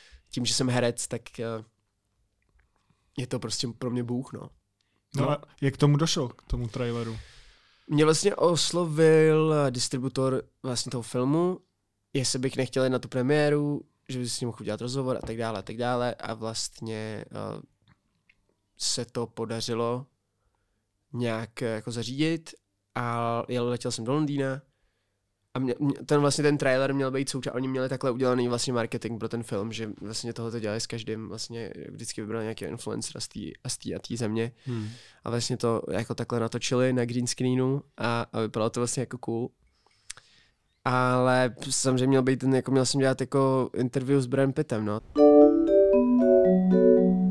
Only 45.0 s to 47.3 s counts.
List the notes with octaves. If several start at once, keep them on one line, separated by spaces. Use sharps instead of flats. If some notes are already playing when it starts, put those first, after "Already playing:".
D4 A4 D5 F#5
E4
G4 D5
B3
F#4 C#5 E5
F#3
B3 F#4 A4 C#5
F#3